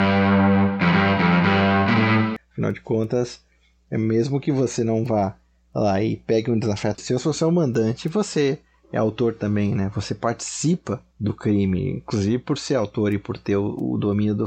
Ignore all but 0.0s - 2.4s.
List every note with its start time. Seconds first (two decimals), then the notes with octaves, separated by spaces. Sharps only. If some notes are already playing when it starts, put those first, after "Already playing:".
Already playing: G2
0.81 F2
0.93 G2
1.19 F2
1.44 G2
1.88 A#2
1.96 A2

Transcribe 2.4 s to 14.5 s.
Afinal de contas, é mesmo que você não vá lá e pegue um desafio seu, se você é o mandante, você é autor também, né? Você participa do crime, inclusive por ser autor e por ter o, o domínio do